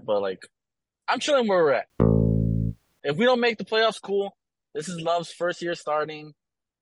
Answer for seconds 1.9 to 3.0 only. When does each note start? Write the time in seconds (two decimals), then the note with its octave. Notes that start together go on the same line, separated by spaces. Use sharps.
2.00 A1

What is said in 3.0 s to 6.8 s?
If we don't make the playoffs, cool. This is Love's first year starting.